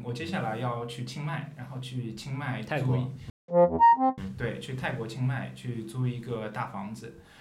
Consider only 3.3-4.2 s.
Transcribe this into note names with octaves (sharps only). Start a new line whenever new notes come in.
F3
E2
A#5
C4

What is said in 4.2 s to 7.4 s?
对，去泰国清迈去租一个大房子，